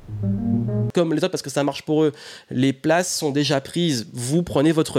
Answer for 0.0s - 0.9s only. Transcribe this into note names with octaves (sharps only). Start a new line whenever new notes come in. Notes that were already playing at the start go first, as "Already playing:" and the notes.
G#2
G3
A#3
A#2
G#3